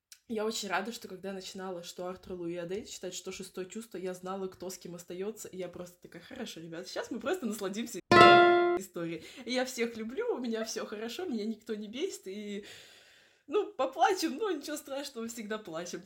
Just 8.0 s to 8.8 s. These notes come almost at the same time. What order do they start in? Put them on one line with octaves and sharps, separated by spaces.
F4 E5 F5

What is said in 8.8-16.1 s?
историей. И я всех люблю, у меня все хорошо, меня никто не бесит, и ну, поплачем, но ничего страшного, всегда плачем,